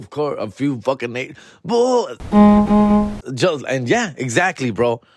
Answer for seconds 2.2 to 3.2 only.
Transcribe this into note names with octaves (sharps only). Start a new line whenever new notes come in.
G#3
G#3